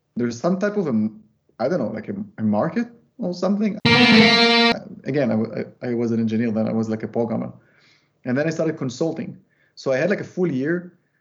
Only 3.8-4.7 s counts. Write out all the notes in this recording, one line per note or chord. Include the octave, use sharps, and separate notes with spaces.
A#3
B3
A#3
A3
A#3